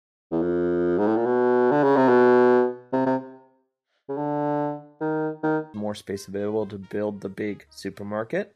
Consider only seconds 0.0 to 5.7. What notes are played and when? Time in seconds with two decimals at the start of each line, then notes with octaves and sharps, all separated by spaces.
0.32 E2
0.42 F2
0.98 G#2
1.07 A2
1.17 A#2
1.26 B2
1.72 D3
1.84 C#3
1.97 C3
2.09 B2
2.93 C3
3.06 C3
4.09 C#3
4.17 D3
5.01 D#3
5.43 D#3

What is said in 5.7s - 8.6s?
more space available to build the big supermarket.